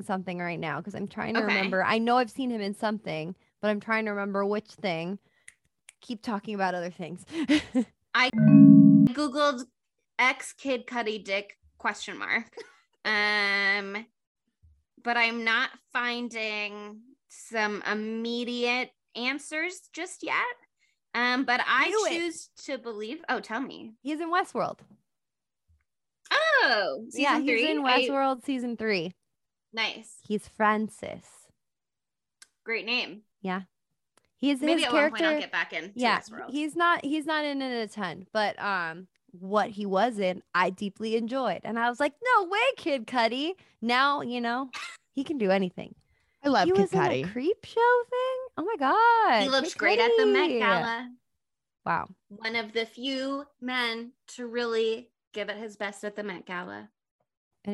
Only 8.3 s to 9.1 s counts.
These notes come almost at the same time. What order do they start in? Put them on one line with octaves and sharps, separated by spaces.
A3 D#3 G#3 C#4 F3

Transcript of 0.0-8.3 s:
something right now because I'm trying to Okay. remember. I know I've seen him in something, but I'm trying to remember which thing. Keep talking about other things. I